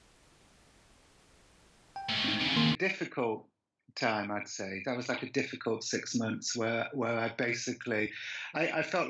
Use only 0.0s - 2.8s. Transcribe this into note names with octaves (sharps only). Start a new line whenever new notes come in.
G5
G#2 A3
C4 D#4
D#2 C#3
D#3 A#3 C6